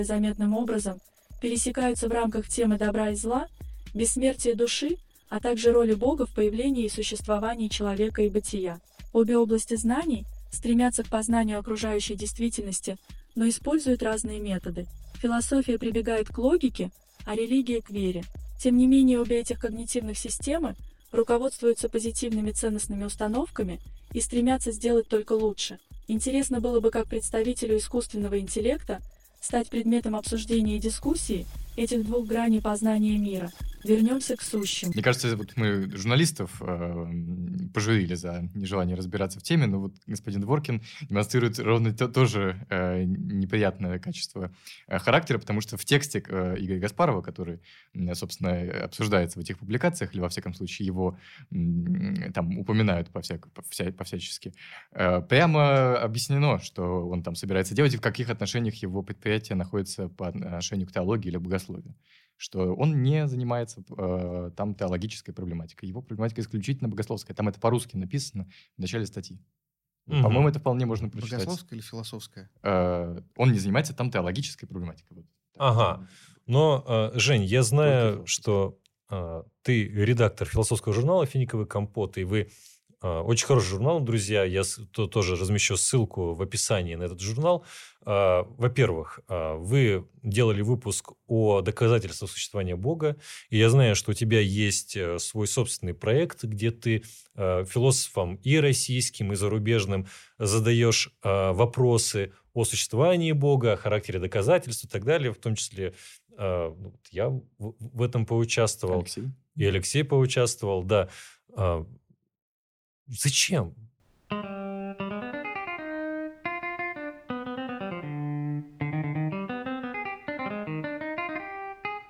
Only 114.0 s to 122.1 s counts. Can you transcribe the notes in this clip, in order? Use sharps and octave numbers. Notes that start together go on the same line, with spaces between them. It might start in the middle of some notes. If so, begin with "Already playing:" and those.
G#3
G3
G3
G#3
B3
D4
G#4
G4
F4
D#4
F4
F4
F4
D4
B3
B3
C4
B3
G3
F3
D3
D3
D#3
D3
D#3
G3
B3
C4
B3
G#4
G4
D4
C4
G3
G#3
D#3
D4
D#4
F4
D#4
F4
G4
G#4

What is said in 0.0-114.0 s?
заметным образом– пересекаются в рамках темы добра и зла, бессмертия души, а также роли Бога в появлении и существовании человека и бытия. Обе области знаний стремятся к познанию окружающей действительности, но используют разные методы. Философия прибегает к логике, а религия к вере. Тем не менее, обе этих когнитивных системы руководствуются позитивными ценностными установками и стремятся сделать только лучше. Интересно было бы как представителю искусственного интеллекта стать предметом обсуждения и дискуссии этих двух граней познания мира– Вернемся к сущим. Мне кажется, вот мы журналистов э, пожурили за нежелание разбираться в теме, но вот господин Дворкин демонстрирует ровно то, тоже э, неприятное качество э, характера, потому что в тексте э, Игоря Гаспарова, который, э, собственно, обсуждается в этих публикациях, или во всяком случае его э, там упоминают по, всяк, по, вся, по всячески, э, прямо объяснено, что он там собирается делать и в каких отношениях его предприятие находится по отношению к теологии или богословию что он не занимается э, там теологической проблематикой. Его проблематика исключительно богословская. Там это по-русски написано в начале статьи. Угу. По-моему, это вполне можно прочитать. Богословская или философская? Э, он не занимается там теологической проблематикой. Вот. Ага. Но, э, Жень, я знаю, что э, ты редактор философского журнала «Финиковый компот», и вы очень хороший журнал, друзья. Я тоже размещу ссылку в описании на этот журнал. А, во-первых, а, вы делали выпуск о доказательствах существования Бога. И я знаю, что у тебя есть э, свой собственный проект, где ты философам и российским, и зарубежным задаешь вопросы о существовании Бога, о характере доказательств и так далее. В том числе я в этом поучаствовал. Алексей. И Алексей поучаствовал, да. Зачем?